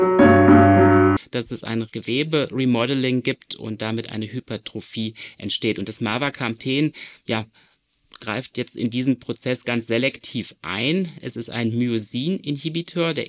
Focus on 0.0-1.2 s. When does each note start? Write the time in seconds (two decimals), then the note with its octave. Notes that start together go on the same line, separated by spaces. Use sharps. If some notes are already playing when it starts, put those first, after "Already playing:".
Already playing: F#3
0.19 G2 C#5
0.48 G2
0.76 F#3